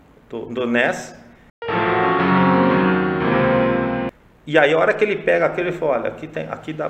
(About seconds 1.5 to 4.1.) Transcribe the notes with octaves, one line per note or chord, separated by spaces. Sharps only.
A#4
A1 A2 F3 A4
F#4
C#4
F#2 C#3 F#3 C#4
C4
A#3
D#2 D#3 F#3
C#2 C3 F3 A#3
C4